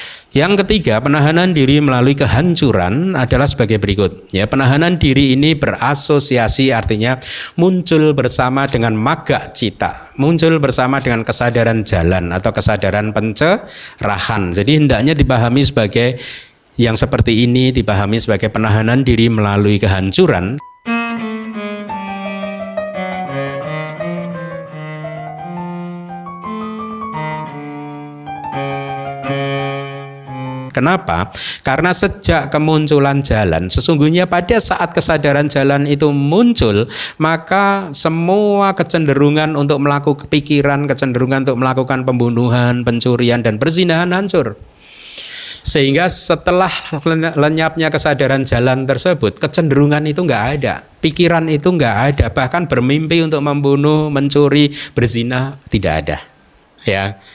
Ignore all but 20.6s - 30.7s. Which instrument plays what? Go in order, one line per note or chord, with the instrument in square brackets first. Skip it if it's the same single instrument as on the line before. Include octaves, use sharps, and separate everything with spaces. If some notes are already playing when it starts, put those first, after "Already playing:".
Already playing: [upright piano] B5
[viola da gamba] A#3
A3
G#3
[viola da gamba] G3 [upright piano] A5
[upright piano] G5
D#5
D#5
E5
D#5
[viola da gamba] F#3 [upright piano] D5
[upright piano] F#5
[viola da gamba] C#3 [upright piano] C#5
[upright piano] C#5
[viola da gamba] D#3 [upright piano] D5
[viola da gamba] F3 [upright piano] D#5
[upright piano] D5
[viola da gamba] E3 [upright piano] C5
[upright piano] C#5
[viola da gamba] D#3
[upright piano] E5
F5
F#5
[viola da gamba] F3 [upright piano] G5
[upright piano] A5
G5
C#6
[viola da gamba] A3 [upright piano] C6
[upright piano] D#6
D6
D6
C#6
[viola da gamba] D#3 [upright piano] A#5
[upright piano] A#5
[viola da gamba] D3
[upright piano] G5
G#5
A5
[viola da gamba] C#3 [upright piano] G5
[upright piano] G5
G5
F5
[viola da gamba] C#3 [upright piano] F5
[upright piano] G5
[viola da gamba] C3 [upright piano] G#5
[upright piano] A5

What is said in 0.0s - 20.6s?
Yang ketiga, penahanan diri melalui kehancuran adalah sebagai berikut. Ya, penahanan diri ini berasosiasi artinya muncul bersama dengan maga cita, muncul bersama dengan kesadaran jalan atau kesadaran pencerahan. Jadi hendaknya dipahami sebagai yang seperti ini dipahami sebagai penahanan diri melalui kehancuran.